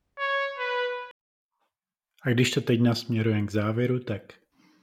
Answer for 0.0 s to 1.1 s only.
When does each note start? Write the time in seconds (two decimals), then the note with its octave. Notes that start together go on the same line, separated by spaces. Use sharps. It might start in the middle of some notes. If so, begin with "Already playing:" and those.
0.18 C#5
0.59 B4